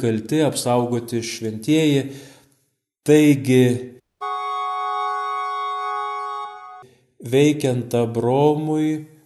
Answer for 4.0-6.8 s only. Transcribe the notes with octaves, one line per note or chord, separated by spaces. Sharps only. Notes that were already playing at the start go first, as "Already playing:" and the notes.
G#4 F#5 C#6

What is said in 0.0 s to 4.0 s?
kalti, apsaugoti šventieji. Taigi,